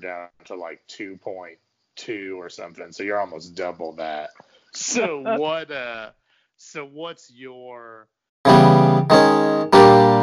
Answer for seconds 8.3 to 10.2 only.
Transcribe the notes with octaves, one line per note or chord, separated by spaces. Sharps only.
C#3 E3 G3 B3
D#3 G#3 C#4
A#2 G3 A#3 D4 G4